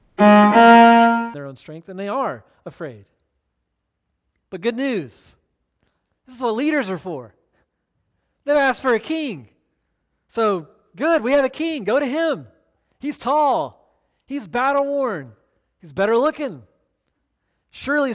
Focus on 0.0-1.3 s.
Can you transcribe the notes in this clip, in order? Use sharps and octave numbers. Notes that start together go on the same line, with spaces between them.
G#3
A#3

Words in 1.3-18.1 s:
their own strength, and they are afraid. But good news this is what leaders are for. They've asked for a king. So, good, we have a king. Go to him. He's tall, he's battle worn, he's better looking. Surely